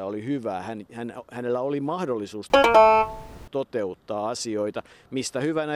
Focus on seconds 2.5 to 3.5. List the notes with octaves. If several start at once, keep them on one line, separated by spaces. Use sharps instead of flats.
C#4
A#3
A3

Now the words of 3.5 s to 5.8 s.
toteuttaa asioita, mistä hyvänä